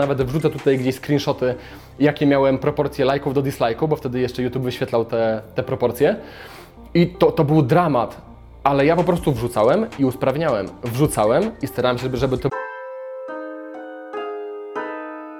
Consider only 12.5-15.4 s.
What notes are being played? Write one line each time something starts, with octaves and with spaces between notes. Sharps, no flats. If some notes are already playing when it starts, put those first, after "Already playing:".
A4 C5 B5 C6
D#4
F#5
G#4 F5
D#4 A4 B4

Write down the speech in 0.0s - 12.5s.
nawet wrzucę tutaj gdzieś screenshoty, jakie miałem proporcje lajków do dislike'ów, bo wtedy jeszcze YouTube wyświetlał te, te proporcje. I to, to był dramat, ale ja po prostu wrzucałem i usprawniałem. Wrzucałem i starałem się, żeby to